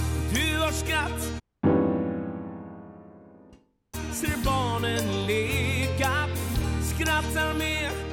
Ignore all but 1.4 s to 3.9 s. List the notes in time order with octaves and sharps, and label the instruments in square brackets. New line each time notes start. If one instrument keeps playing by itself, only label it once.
[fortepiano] F2 G#2 E3 G3 B3 C#4